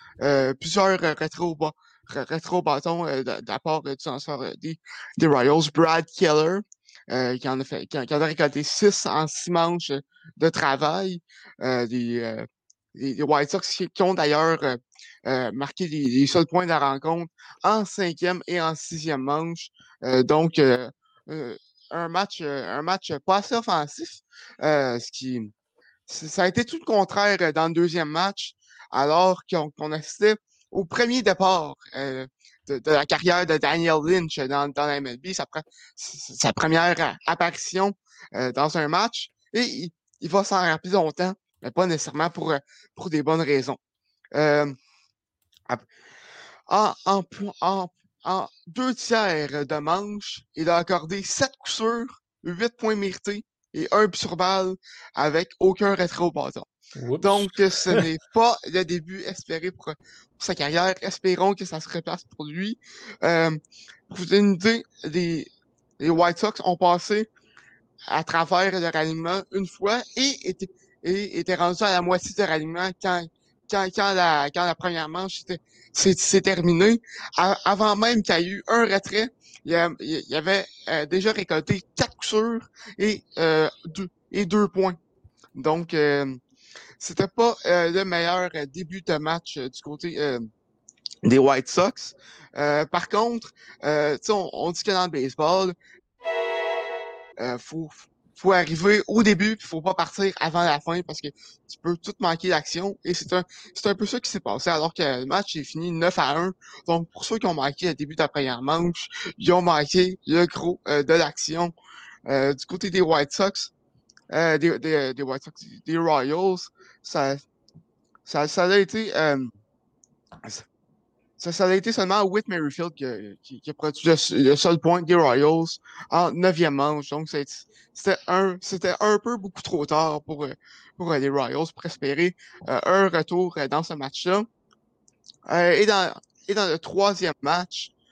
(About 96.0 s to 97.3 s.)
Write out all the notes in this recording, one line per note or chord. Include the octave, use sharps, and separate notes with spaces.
F#4 G#4 A#4 B4 E5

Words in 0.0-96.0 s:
euh, plusieurs rétro, rétro euh, de la part du des, des Royals. Brad Keller, euh, qui en a fait, qui, a récolté six en six manches de travail. des, des, White Sox qui, ont d'ailleurs marqué les, seuls points de la rencontre en cinquième et en sixième manche. donc un match, un match pas assez offensif, ce qui ça a été tout le contraire euh, dans le deuxième match, alors qu'on assistait au premier départ euh, de, la carrière de Daniel Lynch dans, dans la MLB, sa, sa première apparition euh, dans un match. Et il, va s'en rappeler longtemps, mais pas nécessairement pour, pour des bonnes raisons. en, en, en, en, deux tiers de manche, il a accordé sept coups sûrs, huit points mérités, et un sur balle avec aucun rétro-bâton. Donc, ce n'est pas le début espéré pour, sa carrière. Espérons que ça se repasse pour lui. Euh, pour vous donner une idée, les, les White Sox ont passé à travers leur alignement une fois et étaient, et étaient rendus à la moitié de leur alignement quand, quand, quand, la, quand la première manche s'est terminée. avant même qu'il y ait eu un retrait, il y, avait euh, déjà récolté quatre coups sûrs et, euh, deux, et deux points. Donc, euh, c'était pas euh, le meilleur début de match du côté des White Sox. par contre, on, on dit que dans le baseball,